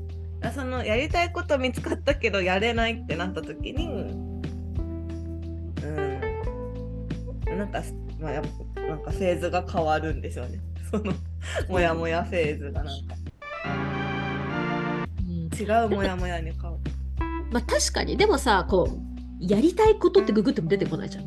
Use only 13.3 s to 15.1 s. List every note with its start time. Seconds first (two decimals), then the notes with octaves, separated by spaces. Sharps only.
13.42 D5
13.53 E5
13.64 E2 C#3 G3 F5
13.93 G5
14.50 D3 F3 A#3 D4 F5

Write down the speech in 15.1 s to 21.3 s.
うん、違うもやもやに変わる。まあ確かに、でもさ、こう、やりたいことってググっても出てこないじゃん。